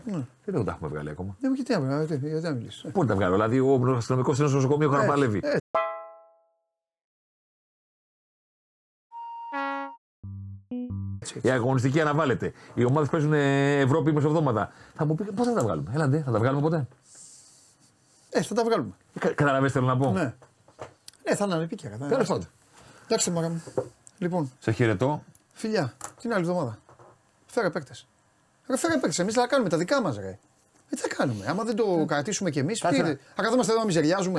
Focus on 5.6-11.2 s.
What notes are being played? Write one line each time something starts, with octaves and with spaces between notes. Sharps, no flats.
E5 G#5 C6 D6 D#6
A#5
C#4
G2
B3
G2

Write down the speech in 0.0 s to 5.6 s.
Ναι. Και δεν τα έχουμε βγάλει ακόμα. Δεν γιατί να μιλήσεις. Πού να τα βγάλω, δηλαδή ο αστυνομικός είναι στο νοσοκομείο έχω να παλεύει.